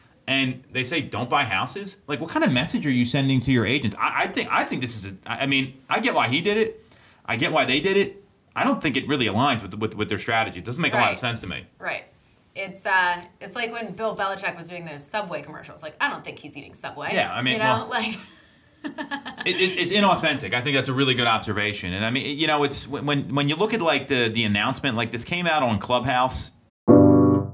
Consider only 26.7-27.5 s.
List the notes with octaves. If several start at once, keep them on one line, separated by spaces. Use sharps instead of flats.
G2 B2 D3 G3